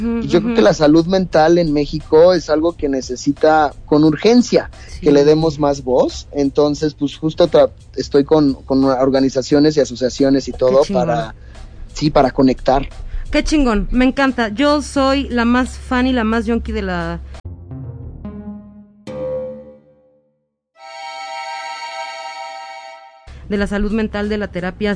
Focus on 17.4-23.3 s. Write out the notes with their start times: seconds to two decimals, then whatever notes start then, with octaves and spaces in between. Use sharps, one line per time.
17.45 F2
17.71 C3
17.84 A#2
18.02 D#1
18.25 G#3
19.07 D2
20.80 E5 G5 A#5 C#7